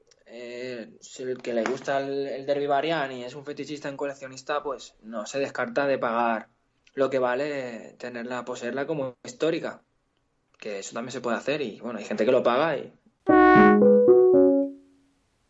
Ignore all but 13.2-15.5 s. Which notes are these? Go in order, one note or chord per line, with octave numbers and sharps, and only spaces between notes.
D#4 F#4
G#3
B4
F#4
C#4